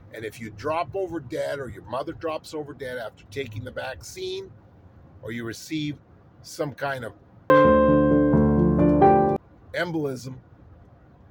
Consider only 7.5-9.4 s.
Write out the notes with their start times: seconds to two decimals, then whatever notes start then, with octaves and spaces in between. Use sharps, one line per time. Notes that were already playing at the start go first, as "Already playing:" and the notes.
Already playing: D3 C5
7.64 D2
7.88 D3
8.11 D3
8.33 D2
8.56 F3
8.78 F3 D4 D5
9.01 D2 G4 G5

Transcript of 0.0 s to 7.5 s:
And if you drop over dead or your mother drops over dead after taking the vaccine or you receive some kind of